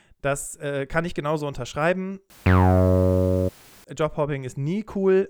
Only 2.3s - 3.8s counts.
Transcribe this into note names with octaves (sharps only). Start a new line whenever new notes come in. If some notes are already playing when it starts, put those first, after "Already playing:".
F#2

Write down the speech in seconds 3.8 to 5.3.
Jobhopping ist nie cool.